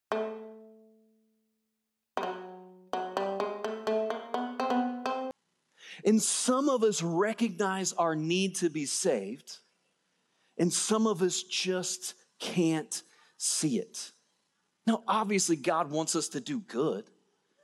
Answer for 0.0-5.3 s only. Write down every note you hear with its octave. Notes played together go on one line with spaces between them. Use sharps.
A3
G3
F#3
F#3
G3
G#3
A3
A3
A#3
B3
C4
B3
C4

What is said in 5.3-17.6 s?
And some of us recognize our need to be saved, and some of us just can't see it. Now, obviously, God wants us to do good.